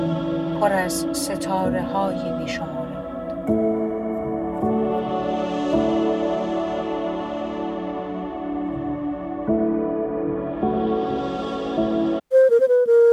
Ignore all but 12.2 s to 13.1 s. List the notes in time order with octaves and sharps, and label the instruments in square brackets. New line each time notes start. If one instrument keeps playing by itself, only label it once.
[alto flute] C5
A#4
C5
B4
A#4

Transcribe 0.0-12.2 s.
پر از ستاره های بیشماره